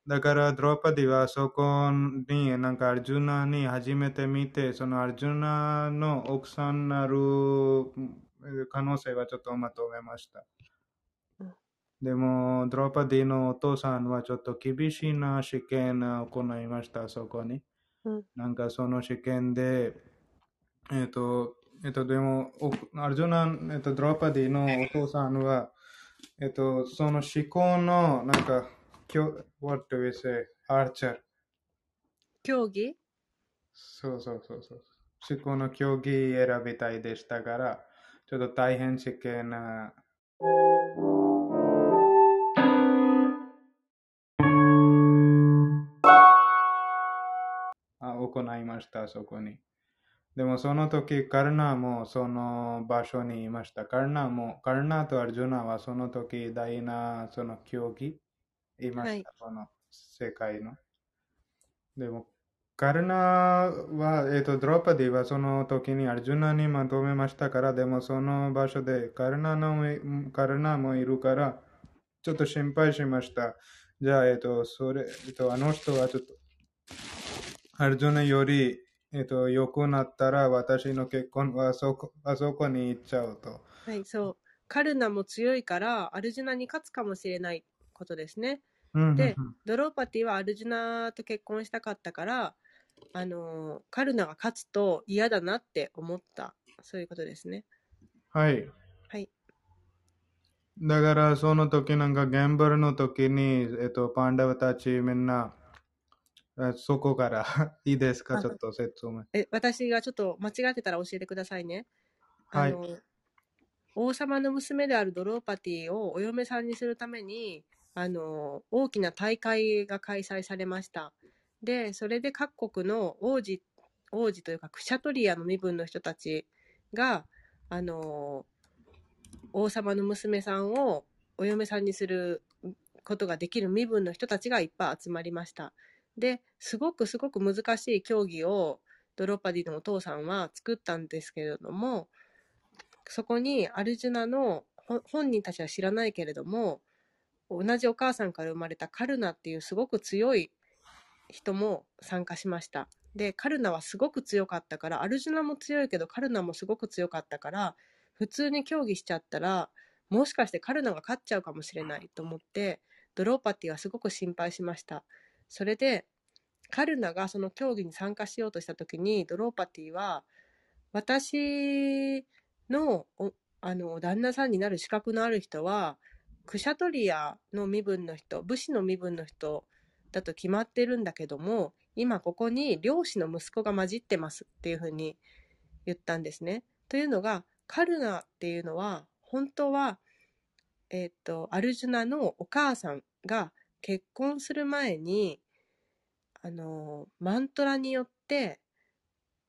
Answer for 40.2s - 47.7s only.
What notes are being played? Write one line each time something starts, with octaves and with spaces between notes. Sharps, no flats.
E3 E4 G4 C5 G#5
E2 G2 E3
A2 D3 D#3 F3 D#4 E4
G4 A5
B3 C4 D4 G#4 A#4 B4
D3 C#5
F#5 C#6 E6